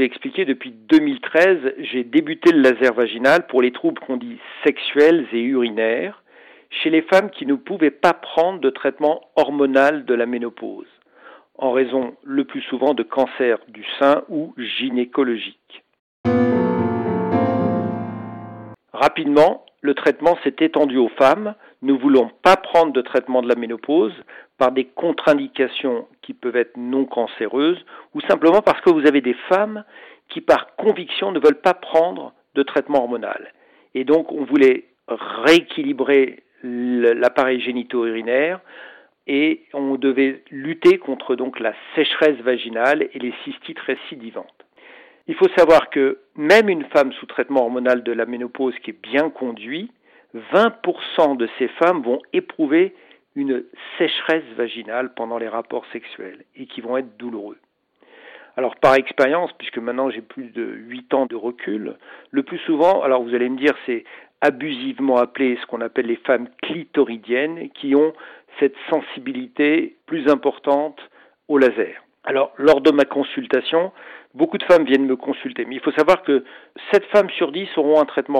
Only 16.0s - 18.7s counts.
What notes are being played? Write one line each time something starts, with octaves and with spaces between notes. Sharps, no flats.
A#2 B3
F#3 A3
A#2
F#3 A3
A2 A#3 C4
F3 G#3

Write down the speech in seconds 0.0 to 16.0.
expliqué, depuis 2013, j'ai débuté le laser vaginal pour les troubles qu'on dit sexuels et urinaires chez les femmes qui ne pouvaient pas prendre de traitement hormonal de la ménopause, en raison le plus souvent de cancer du sein ou gynécologique.